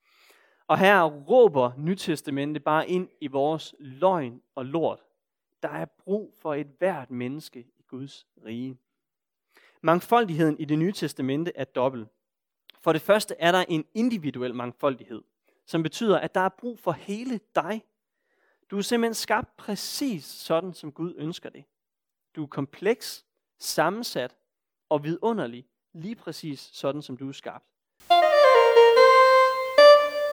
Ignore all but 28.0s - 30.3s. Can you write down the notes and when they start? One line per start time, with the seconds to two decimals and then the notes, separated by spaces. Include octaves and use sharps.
28.10 F5
28.22 D#5
28.32 D5
28.44 C5
28.55 A#4
28.76 A#4
28.97 C5
29.78 D5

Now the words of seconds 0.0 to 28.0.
Og her råber Nytestamentet bare ind i vores løgn og lort. Der er brug for et hvert menneske i Guds rige. Mangfoldigheden i det nye testamente er dobbelt. For det første er der en individuel mangfoldighed, som betyder, at der er brug for hele dig. Du er simpelthen skabt præcis sådan, som Gud ønsker det. Du er kompleks, sammensat og vidunderlig lige præcis sådan, som du er skabt.